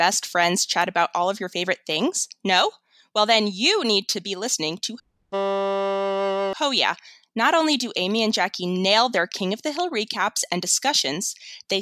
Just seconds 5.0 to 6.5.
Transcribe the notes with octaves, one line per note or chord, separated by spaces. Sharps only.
G3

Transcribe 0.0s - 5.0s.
best friends chat about all of your favorite things? No? Well, then you need to be listening to